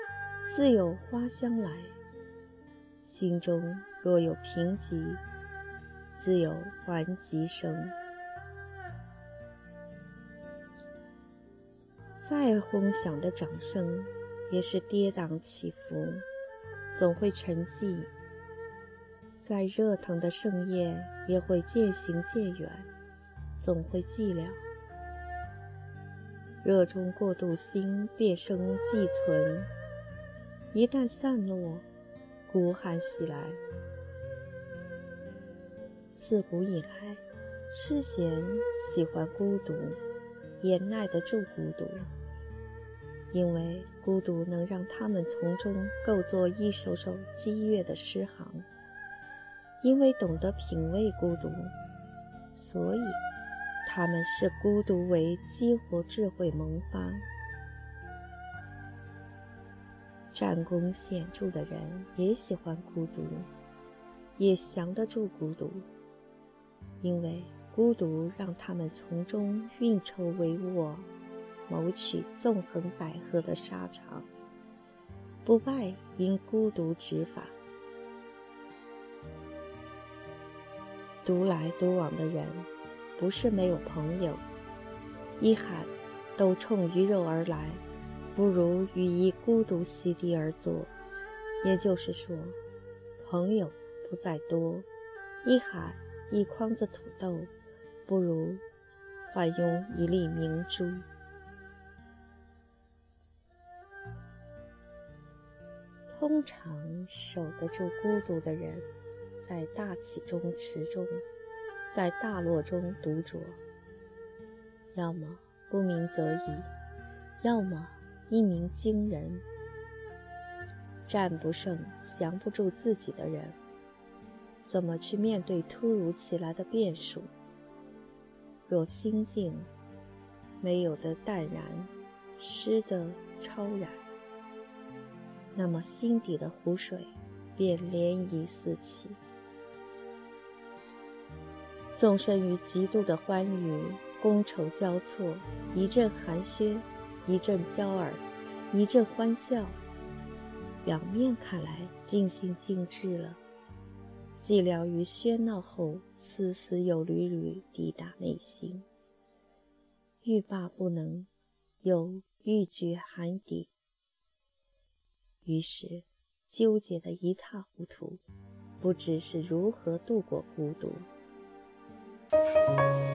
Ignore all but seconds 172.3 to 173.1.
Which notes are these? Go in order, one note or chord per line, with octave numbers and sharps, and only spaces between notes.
D#4 D#5
D#5
C#3
C#5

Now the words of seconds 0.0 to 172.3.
自有花香来；心中若有贫瘠，自有还疾生。再轰响的掌声，也是跌宕起伏，总会沉寂；再热腾的盛宴，也会渐行渐远。总会寂寥，热衷过度心便生寄存，一旦散落，孤寒袭来。自古以来，诗贤喜欢孤独，也耐得住孤独，因为孤独能让他们从中构作一首首激越的诗行。因为懂得品味孤独，所以。他们视孤独为激活智慧萌发。战功显著的人也喜欢孤独，也降得住孤独，因为孤独让他们从中运筹帷幄，谋取纵横捭阖的沙场，不败因孤独执法。独来独往的人。不是没有朋友，一喊都冲鱼肉而来，不如与一孤独席地而坐。也就是说，朋友不在多，一喊一筐子土豆，不如换用一粒明珠。通常守得住孤独的人，在大起中持重。在大落中独酌，要么不鸣则已，要么一鸣惊人。战不胜、降不住自己的人，怎么去面对突如其来的变数？若心境没有的淡然，失得超然，那么心底的湖水便涟漪四起。纵身于极度的欢愉，觥筹交错，一阵寒暄，一阵交耳，一阵欢笑。表面看来尽兴尽致了，寂寥于喧闹后，丝丝又缕缕抵达内心，欲罢不能，又欲绝寒底，于是纠结得一塌糊涂，不知是如何度过孤独。